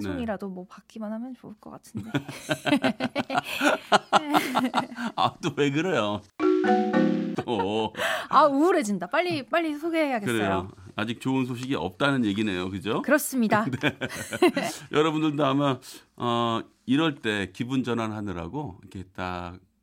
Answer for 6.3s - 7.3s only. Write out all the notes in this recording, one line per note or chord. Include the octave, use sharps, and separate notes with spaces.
D#4 F#4
G#3 A3 F#4 B4 F#5
F3 G#3 B3 D#4 F4 C5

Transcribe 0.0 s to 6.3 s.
송이라도 뭐 받기만 하면 좋을 것 같은데. 아, 또 왜 그래요?